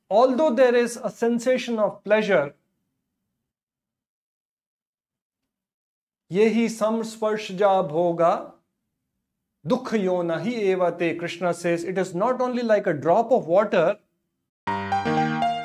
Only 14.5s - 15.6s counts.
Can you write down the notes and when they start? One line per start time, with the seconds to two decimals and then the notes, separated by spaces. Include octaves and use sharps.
14.67 G2 A#5
14.92 G5
15.05 D#3 A#3
15.17 G5
15.42 F5